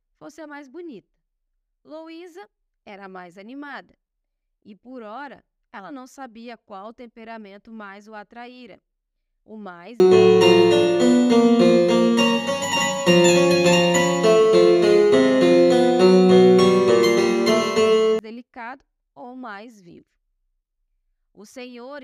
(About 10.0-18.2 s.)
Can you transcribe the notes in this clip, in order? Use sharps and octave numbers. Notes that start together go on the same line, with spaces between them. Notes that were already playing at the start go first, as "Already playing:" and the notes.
Already playing: F#3
A2
F3 A#5
D4
B3
A#3
F3
A#3
C#4 A#5
C#4
B5
A#5
C#4 B5
F3 A#5
A5
G#5
C#4
G#5
F3 A5
A#5
C#4 B5
A3
F3
G#3
C3
F3
B3
F#3
B2
G3 C#6
A#2
C6
G3
A3 C6
A3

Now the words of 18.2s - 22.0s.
delicado ou o mais vivo. O senhor